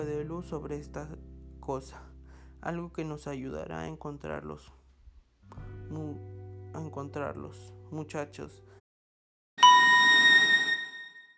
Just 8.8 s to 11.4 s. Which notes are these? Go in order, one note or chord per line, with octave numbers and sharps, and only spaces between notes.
B5 A#6